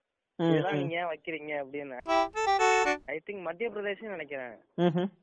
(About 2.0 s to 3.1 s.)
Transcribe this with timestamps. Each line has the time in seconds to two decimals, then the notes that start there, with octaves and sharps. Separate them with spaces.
2.08 E4 G4
2.36 A4
2.47 G4
2.59 F#4 A4
2.85 D4 F#4